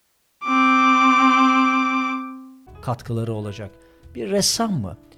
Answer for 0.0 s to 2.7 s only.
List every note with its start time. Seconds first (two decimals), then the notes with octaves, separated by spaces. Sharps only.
0.44 C4 D6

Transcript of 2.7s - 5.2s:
katkıları olacak. Bir ressam mı?